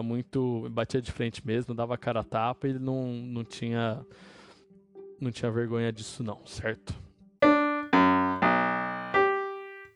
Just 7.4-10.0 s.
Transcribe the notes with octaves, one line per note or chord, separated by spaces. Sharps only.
D4
F#2
B1
G4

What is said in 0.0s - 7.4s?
muito. batia de frente mesmo, dava cara a tapa, ele não, não tinha. não tinha vergonha disso, não, certo?